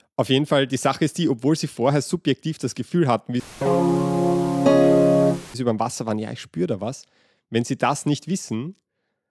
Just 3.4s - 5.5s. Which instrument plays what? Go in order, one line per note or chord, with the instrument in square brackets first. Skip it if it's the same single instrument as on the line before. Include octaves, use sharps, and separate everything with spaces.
[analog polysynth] C#3 F3
[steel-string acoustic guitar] C#4 G#4 D#5